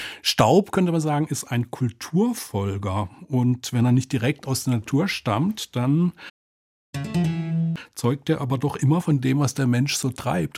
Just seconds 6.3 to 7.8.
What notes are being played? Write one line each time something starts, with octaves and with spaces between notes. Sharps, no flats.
C#3
A3
F3
E3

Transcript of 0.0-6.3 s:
Staub könnte man sagen ist ein Kulturfolger und wenn er nicht direkt aus der Natur stammt, dann